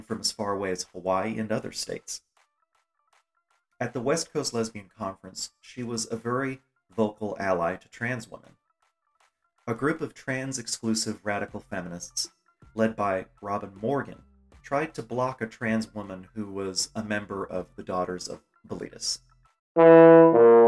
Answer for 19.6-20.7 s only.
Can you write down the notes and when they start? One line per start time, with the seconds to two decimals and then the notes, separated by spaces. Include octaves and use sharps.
19.77 E3
20.33 A#2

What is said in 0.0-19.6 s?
from as far away as Hawaii and other states. At the West Coast Lesbian Conference, she was a very vocal ally to trans women. A group of trans exclusive radical feminists, led by Robin Morgan, tried to block a trans woman who was a member of the Daughters of Bilitis,